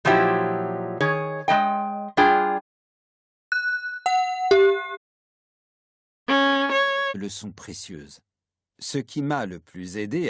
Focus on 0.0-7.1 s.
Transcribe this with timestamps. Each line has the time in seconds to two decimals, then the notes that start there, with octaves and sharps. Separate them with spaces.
0.05 A#2 F3 F#3 D#4 E4 G4
1.00 D#3 G#4 C#5
1.48 G#3 B3 D#5 G5
2.17 G3 D4 F4 G#4 G5
3.52 F#6
4.06 F#5
4.51 G4
6.28 C#4
6.72 C#5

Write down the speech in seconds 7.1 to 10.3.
leçons précieuses. Ce qui m'a le plus aidé